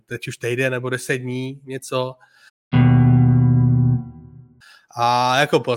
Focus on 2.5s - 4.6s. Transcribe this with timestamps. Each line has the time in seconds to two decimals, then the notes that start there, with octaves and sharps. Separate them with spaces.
2.73 D#2 B2